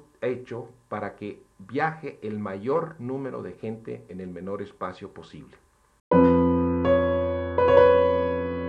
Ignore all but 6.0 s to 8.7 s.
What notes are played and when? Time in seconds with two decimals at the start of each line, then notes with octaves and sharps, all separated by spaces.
6.11 F2 F3 B4
6.85 C#5
7.58 B4
7.68 C#5
7.77 B4